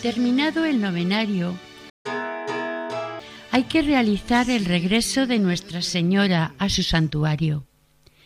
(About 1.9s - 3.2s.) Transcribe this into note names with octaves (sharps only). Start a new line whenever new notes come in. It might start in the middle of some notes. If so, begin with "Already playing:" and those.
G#3 B3 E4 A#4
G#3 B3 E4 A#4
A#2 A#3 E4 G#4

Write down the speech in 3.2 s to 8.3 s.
hay que realizar el regreso de Nuestra Señora a su santuario.